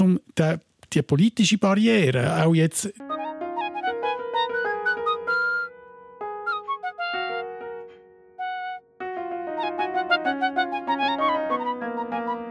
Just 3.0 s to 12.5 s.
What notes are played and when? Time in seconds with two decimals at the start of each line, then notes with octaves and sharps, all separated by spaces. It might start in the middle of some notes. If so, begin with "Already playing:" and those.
Already playing: C#4
3.09 D#4 D#6
3.18 G#5
3.25 A#5
3.41 F4
3.56 A#5
3.61 G#5
3.74 G#5
3.82 F#5
3.87 A#4
4.02 B4 G#5
4.19 A#4
4.33 B4 A#5
4.49 A#4 F#6
4.65 G#4 G#6
4.86 F#6
4.97 A#4
5.06 D#6
5.27 B4 F6
6.21 G#4
6.46 F6
6.52 D#6
6.68 C#6
6.83 F#5
6.98 F5
7.13 F#4
7.29 A#4
7.61 A#4
8.39 F#5
9.00 F#4
9.17 F4
9.31 F4
9.47 D#4
9.57 A#5
9.63 F4 G#5
9.78 F#4 G#5
9.94 F4 F#5
10.09 D#4 F5
10.25 C#4 F#5
10.41 F#5
10.56 F4 F#5
10.72 G#5
10.87 C#4 A#5
10.98 C#4 G#5
11.08 A#5
11.18 D#4 C#6
11.29 B5
11.35 D#4
11.50 B3 C#6
11.59 A#5
11.65 B5
11.81 A#3 G#6
11.97 A#5
12.11 A#3 G#5
12.27 B5